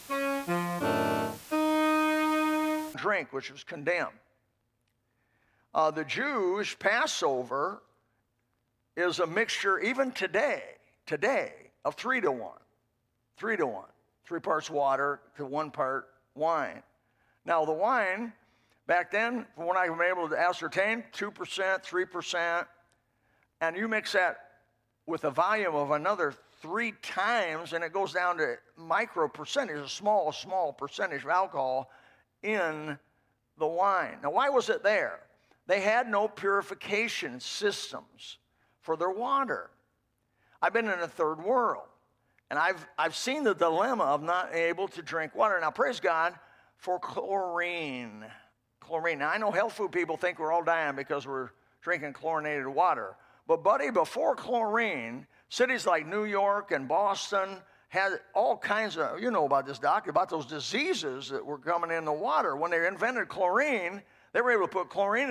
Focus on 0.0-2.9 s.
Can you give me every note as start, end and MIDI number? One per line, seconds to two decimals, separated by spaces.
0.10 0.40 61
0.48 0.76 53
0.81 1.32 42
0.81 1.32 45
0.81 1.32 51
0.81 1.32 57
0.81 1.32 62
1.52 2.88 63